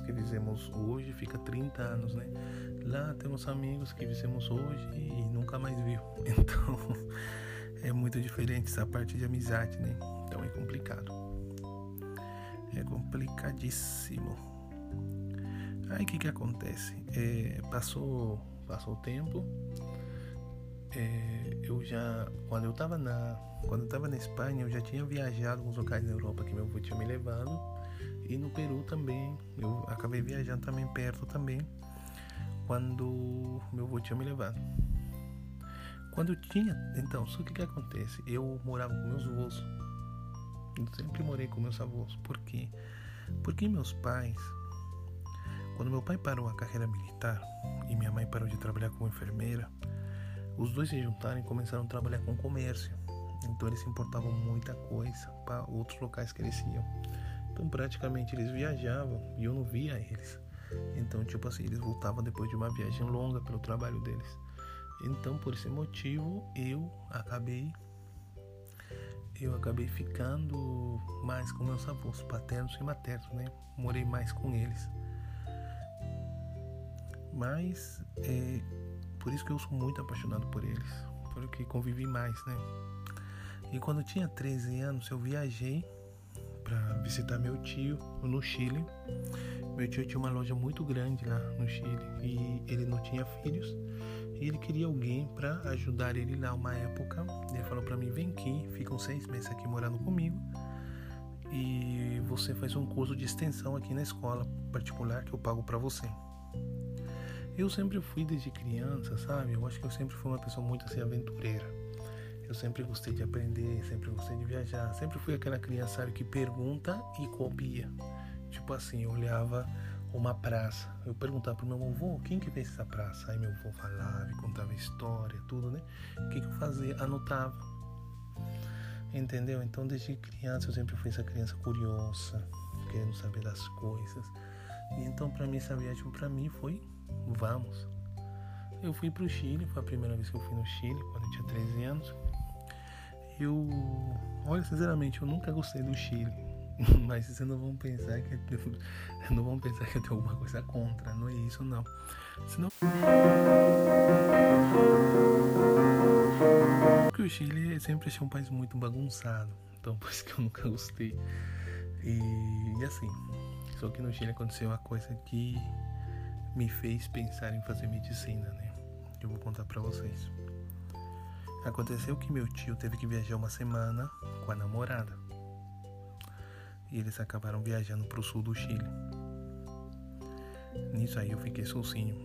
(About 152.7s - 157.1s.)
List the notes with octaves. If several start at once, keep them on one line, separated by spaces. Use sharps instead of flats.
F3
C4 D#4
F3
C4 D#4
F3
C4 D#4
F3
C4 D#4
C3
F#3 A#3 F4
C3
F#3 A#3 F4
C3
F#3 A#3 F4
C3
F#3 A#3 F4
C3
D#3 A#3 D#4
C3
D#3 A#3 D#4